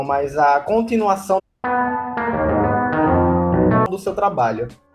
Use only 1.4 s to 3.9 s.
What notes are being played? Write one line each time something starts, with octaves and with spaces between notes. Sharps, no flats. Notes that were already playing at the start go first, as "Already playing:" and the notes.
B3
A5
A#3
D#2
G#2
B3
D#3
F2
B1
A3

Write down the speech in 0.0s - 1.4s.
mas a continuação